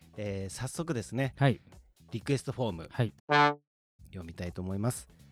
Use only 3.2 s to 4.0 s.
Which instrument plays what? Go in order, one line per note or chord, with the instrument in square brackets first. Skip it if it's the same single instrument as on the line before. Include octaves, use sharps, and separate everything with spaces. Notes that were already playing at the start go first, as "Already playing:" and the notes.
[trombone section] D3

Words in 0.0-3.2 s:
えー早速ですねはい。リクエストフォームはい。